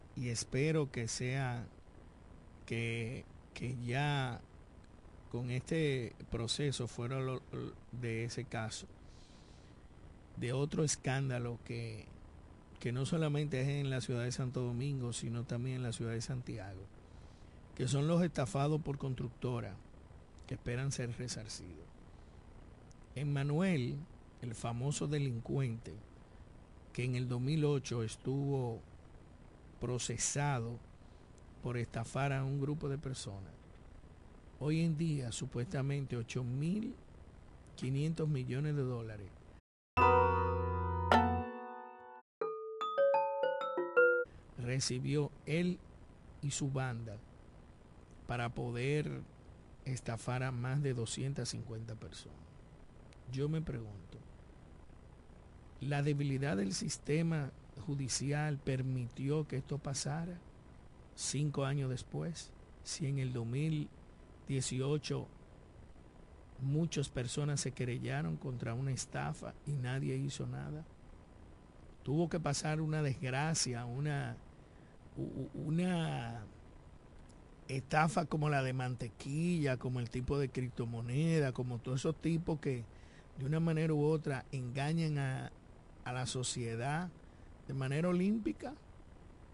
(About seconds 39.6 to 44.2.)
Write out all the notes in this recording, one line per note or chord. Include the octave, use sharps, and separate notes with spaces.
F2 B3 F#4 A#4 B4 E7
A#3 B3 A4 F#5 A5
A4
D#6
C#5
A5
C5
E6
F4
B4